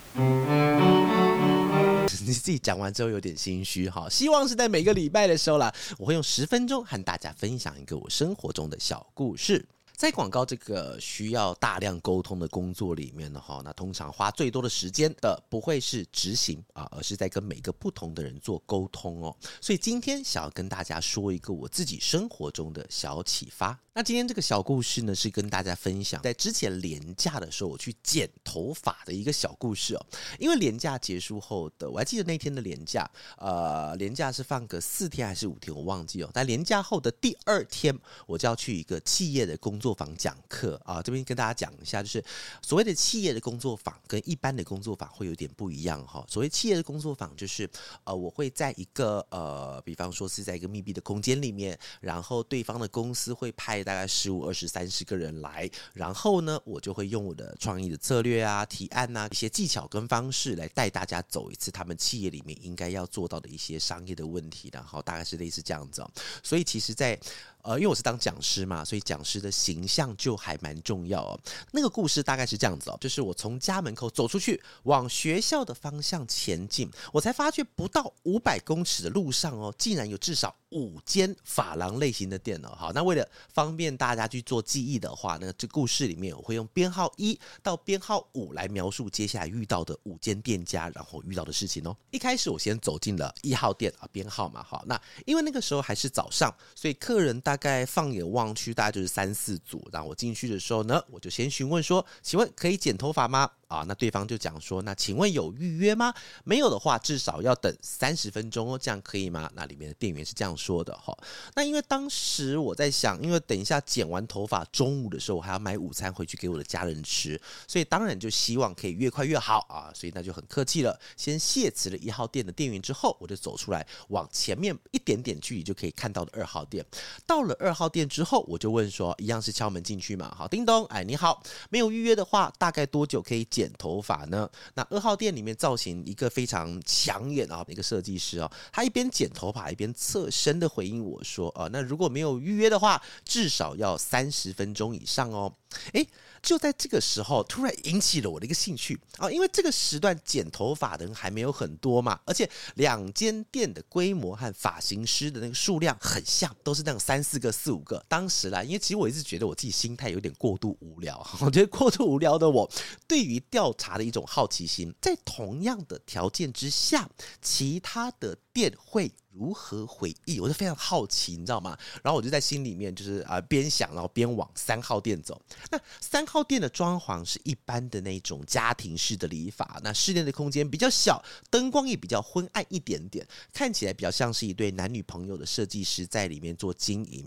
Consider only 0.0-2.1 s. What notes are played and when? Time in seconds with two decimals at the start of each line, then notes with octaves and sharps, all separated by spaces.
0.15 C3
0.46 D3
0.77 D3 F#3
1.07 F#3 A3
1.39 D3 F#3
1.69 D#3 G3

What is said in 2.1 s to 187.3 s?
你自己讲完之后有点心虚哈，希望是在每个礼拜的时候啦，我会用十分钟和大家。分享一个我生活中的小故事。在广告这个需要大量沟通的工作里面呢，哈，那通常花最多的时间的不会是执行啊，而是在跟每个不同的人做沟通哦。所以今天想要跟大家说一个我自己生活中的小启发。那今天这个小故事呢，是跟大家分享在之前连假的时候我去剪头发的一个小故事哦。因为连假结束后的，我还记得那天的连假，呃，连假是放个四天还是五天，我忘记哦。但连假后的第二天，我就要去一个企业的工作。作坊讲课啊，这边跟大家讲一下，就是所谓的企业的工作坊跟一般的工作坊会有点不一样哈。所谓企业的工作坊，就是呃，我会在一个呃，比方说是在一个密闭的空间里面，然后对方的公司会派大概十五、二十、三十个人来，然后呢，我就会用我的创意的策略啊、提案啊、一些技巧跟方式来带大家走一次他们企业里面应该要做到的一些商业的问题，然后大概是类似这样子。所以其实，在呃，因为我是当讲师嘛，所以讲师的形形象就还蛮重要哦。那个故事大概是这样子哦，就是我从家门口走出去，往学校的方向前进，我才发觉不到五百公尺的路上哦，竟然有至少五间发廊类型的店哦。好，那为了方便大家去做记忆的话，那这故事里面我会用编号一到编号五来描述接下来遇到的五间店家，然后遇到的事情哦。一开始我先走进了一号店啊，编号嘛，好，那因为那个时候还是早上，所以客人。大概放眼望去，大概就是三四组。然后我进去的时候呢，我就先询问说：“请问可以剪头发吗？”啊，那对方就讲说，那请问有预约吗？没有的话，至少要等三十分钟哦，这样可以吗？那里面的店员是这样说的哈。那因为当时我在想，因为等一下剪完头发，中午的时候我还要买午餐回去给我的家人吃，所以当然就希望可以越快越好啊。所以那就很客气了，先谢辞了一号店的店员之后，我就走出来，往前面一点点距离就可以看到的二号店。到了二号店之后，我就问说，一样是敲门进去嘛？好，叮咚，哎，你好，没有预约的话，大概多久可以剪头发呢？那二号店里面造型一个非常抢眼啊，一个设计师哦，他一边剪头发一边侧身的回应我说：“啊，那如果没有预约的话，至少要三十分钟以上哦。”诶，就在这个时候，突然引起了我的一个兴趣啊，因为这个时段剪头发的人还没有很多嘛，而且两间店的规模和发型师的那个数量很像，都是那种三四个、四五个。当时啦，因为其实我一直觉得我自己心态有点过度无聊，我觉得过度无聊的我，对于调查的一种好奇心，在同样的条件之下，其他的店会如何回忆？我就非常好奇，你知道吗？然后我就在心里面就是啊边想，然后边往三号店走。那三号店的装潢是一般的那种家庭式的理法，那室内的空间比较小，灯光也比较昏暗一点点，看起来比较像是一对男女朋友的设计师在里面做经营。